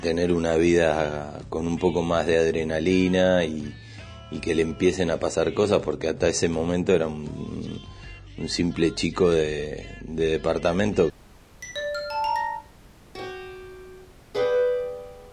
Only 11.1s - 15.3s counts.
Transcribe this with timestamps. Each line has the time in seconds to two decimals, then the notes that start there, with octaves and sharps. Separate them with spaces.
11.62 B6
11.76 D5
11.95 F6
12.10 A5
12.24 A#5
12.36 A#6
13.15 F#4 G4
14.35 G#4 B4 D5 F#5 G5